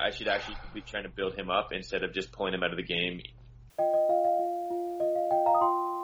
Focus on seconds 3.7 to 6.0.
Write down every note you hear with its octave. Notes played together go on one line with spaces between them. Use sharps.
F4 D#5 G5
D#5
F4 F5
F5
F4
F4
F4 D#5
F5
F4 D#5 G5
F5 A#5
D#6
F4 G5 C6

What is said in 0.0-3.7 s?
I should actually be trying to build him up instead of just pulling him out of the game